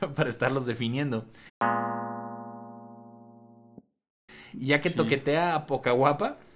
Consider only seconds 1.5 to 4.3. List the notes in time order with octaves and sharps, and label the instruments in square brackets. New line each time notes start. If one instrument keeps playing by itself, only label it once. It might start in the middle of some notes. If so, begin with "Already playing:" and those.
[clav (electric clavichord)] A#2 G#3 B3